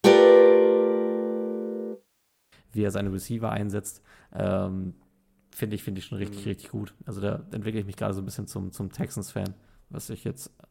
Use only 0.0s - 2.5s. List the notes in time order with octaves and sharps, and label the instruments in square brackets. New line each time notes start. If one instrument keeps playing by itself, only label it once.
[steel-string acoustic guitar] A3 F4 G4 A#4 B4 D5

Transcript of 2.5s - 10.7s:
wie er seine Receiver einsetzt, ähm, finde ich, finde ich schon richtig, mhm. richtig gut. Also da entwickle ich mich gerade so ein bisschen zum, zum Texans-Fan, was ich jetzt